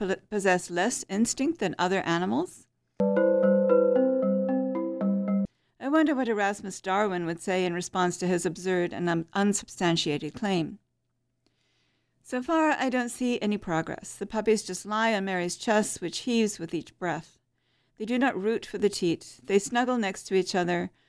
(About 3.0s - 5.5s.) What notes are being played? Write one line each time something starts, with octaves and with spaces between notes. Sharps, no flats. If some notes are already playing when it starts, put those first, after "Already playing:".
Already playing: G3 B4 D5 A5
E4 C5
G3 C5
E4 B4
C4 C5
G3
C4
E4
G3
G3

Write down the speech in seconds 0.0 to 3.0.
possess less instinct than other animals?